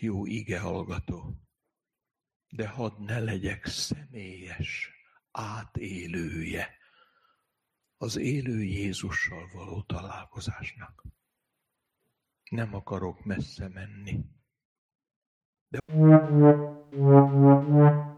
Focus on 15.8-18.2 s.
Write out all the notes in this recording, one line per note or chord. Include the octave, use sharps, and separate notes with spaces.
D#3
D3
C#3
C#3
D3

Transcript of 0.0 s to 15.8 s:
jó ige hallgató, de hadd ne legyek személyes átélője az élő Jézussal való találkozásnak. Nem akarok messze menni, de